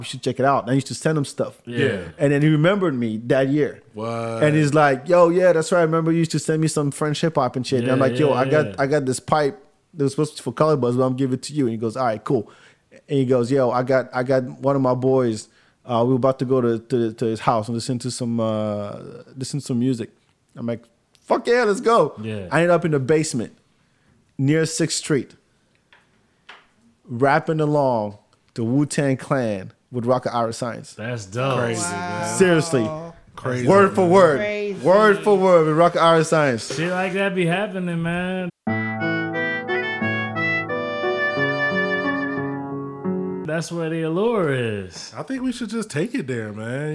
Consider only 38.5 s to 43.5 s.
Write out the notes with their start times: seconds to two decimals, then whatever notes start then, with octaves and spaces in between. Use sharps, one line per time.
38.67 A2 E4
39.00 E3 F#4
39.34 B3 G4
39.68 F#4 A4
39.75 B4
39.82 A4
40.01 A2 C#5
40.35 E3 E5
40.69 B3 D5
41.03 F#4
41.37 C#3
41.71 F#3
42.04 C#4
42.37 C#3
42.72 C#3
43.04 F#3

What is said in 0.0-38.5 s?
You should check it out." And I used to send him stuff. Yeah. And then he remembered me that year. What? And he's like, "Yo, yeah, that's right. I remember you used to send me some French hip hop and shit." and I'm like, "Yo, yeah, I got yeah. I got this pipe that was supposed to be for Color Buzz, but I'm giving it to you." And he goes, "All right, cool." And he goes, "Yo, I got I got one of my boys. Uh, we were about to go to, to to his house and listen to some uh, listen to some music." I'm like, "Fuck yeah, let's go!" Yeah. I ended up in the basement near Sixth Street, rapping along to Wu Tang Clan with Rakaa Iriscience. That's dope. Crazy, man. Seriously, Crazy. word for word, Crazy. word for word with Rakaa Iriscience. Shit like that be happening, man.